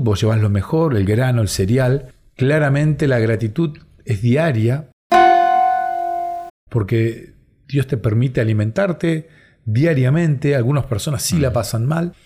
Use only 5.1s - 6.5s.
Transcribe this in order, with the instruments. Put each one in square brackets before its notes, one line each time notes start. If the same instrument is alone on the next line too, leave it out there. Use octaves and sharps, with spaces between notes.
[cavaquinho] F4 F#5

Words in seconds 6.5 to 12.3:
porque Dios te permite alimentarte, diariamente, algunas personas sí la pasan mal.